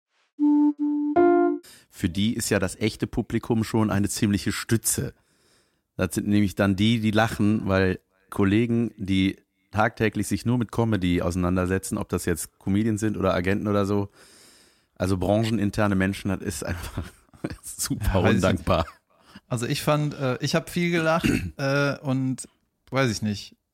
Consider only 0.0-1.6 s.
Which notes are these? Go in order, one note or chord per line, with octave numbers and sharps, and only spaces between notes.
D4
D4
D4 F4